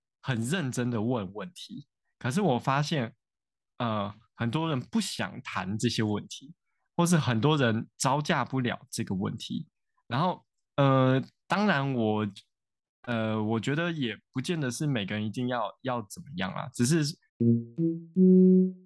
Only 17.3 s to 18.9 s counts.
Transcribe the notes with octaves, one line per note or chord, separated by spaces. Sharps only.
A#2
E3
F#3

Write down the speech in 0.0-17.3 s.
很认真的问问题。可是我发现，呃，很多人不想谈这些问题，或是很多人招架不了这个问题。然后，呃，当然我，呃，我觉得也不见得是每个人一定要要怎么样啊，只是